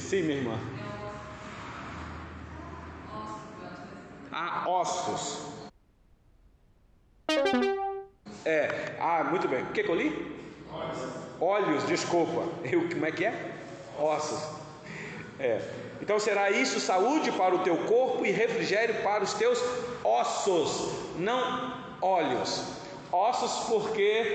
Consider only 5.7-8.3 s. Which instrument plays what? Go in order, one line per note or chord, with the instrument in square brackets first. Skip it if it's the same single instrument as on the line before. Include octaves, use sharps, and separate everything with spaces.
[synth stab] D#4
C#4
G4
B3
G4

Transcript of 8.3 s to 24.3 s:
É. Ah, muito bem. O que, que eu li? Olhos, desculpa. Eu, como é que é? Ossos. É. Então será isso saúde para o teu corpo e refrigério para os teus ossos, não olhos. Ossos, porque